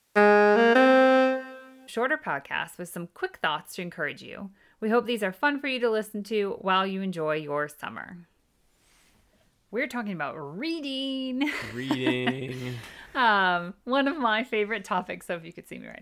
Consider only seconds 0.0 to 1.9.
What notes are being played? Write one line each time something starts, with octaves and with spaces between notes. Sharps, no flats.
G#3
A#3
C4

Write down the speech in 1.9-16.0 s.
shorter podcasts with some quick thoughts to encourage you. We hope these are fun for you to listen to while you enjoy your summer. We're talking about reading. Reading. um, one of my favorite topics. So if you could see me right